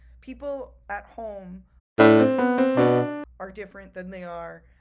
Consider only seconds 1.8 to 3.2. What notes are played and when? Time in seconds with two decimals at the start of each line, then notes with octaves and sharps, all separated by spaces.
1.99 A2 D4
2.20 C4
2.38 B3
2.58 C4
2.77 B2 D4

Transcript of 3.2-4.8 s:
are different than they are